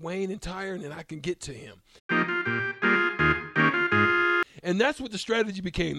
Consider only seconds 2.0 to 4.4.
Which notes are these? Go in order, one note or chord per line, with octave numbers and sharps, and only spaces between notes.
F3 A#3 D#4 G4
F4
A#2 G4
G3 A#3 F4 G#4
D#2 F4 G#4
D#3 A#3 C#4 G4
F4
G#2 F4 G#4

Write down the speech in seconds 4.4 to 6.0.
And that's what the strategy became.